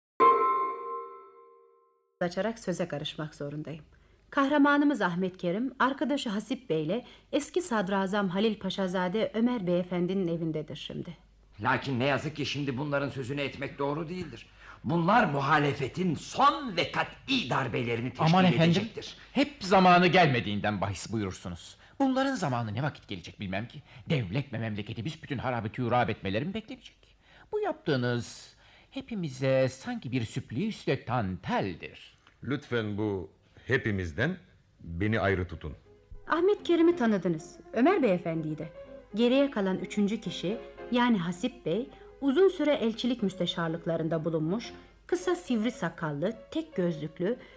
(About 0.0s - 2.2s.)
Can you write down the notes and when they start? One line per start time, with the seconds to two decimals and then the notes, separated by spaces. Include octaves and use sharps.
0.20 F#4 G4 A#4